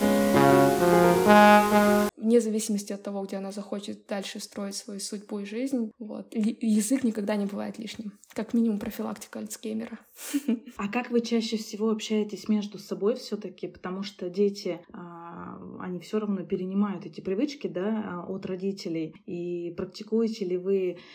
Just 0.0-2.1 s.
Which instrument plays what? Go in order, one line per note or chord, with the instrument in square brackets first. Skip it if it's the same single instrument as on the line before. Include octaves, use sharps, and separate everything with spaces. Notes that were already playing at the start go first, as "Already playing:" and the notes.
Already playing: [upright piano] G#3 B3 C#4 F4
[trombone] C#3 [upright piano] F4
[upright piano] F#4
[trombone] F3 [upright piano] F#4
[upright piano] G#4
A#4
F#4
[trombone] G#3 [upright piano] F#4
[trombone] G#3 [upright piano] G#4
[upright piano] F#4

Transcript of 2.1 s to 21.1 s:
Вне зависимости от того, где она захочет дальше строить свою судьбу и жизнь. Вот. Язык никогда не бывает лишним. Как минимум профилактика Альцгеймера. А как вы чаще всего общаетесь между собой все таки Потому что дети, а, они все равно перенимают эти привычки да, от родителей. И практикуете ли вы